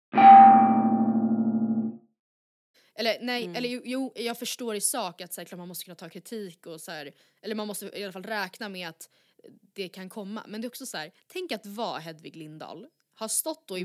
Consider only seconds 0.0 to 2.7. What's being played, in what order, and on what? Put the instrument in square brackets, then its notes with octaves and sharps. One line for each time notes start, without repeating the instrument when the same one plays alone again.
[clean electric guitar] D2 A#2 G5